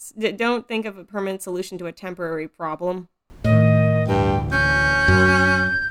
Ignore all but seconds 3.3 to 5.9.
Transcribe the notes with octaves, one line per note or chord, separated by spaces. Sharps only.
A2 D#3 D#5
D2 G2 E3 G5
C#4 G6
F#2